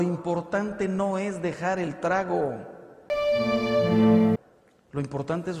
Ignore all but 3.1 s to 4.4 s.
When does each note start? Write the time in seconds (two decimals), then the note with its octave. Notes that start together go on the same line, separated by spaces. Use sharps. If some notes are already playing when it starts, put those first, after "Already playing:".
Already playing: D5
3.33 A#2 A3
3.80 A2 F3 A3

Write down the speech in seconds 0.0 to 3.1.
importante no es dejar el trago,